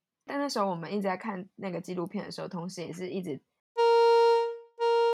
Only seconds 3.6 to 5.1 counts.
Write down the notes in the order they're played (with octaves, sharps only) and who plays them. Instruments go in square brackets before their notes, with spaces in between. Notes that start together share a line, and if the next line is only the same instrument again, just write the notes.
[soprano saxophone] A#4
A#4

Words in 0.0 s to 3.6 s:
但那时候我们一直在看那个纪录片的时候，同时也是一直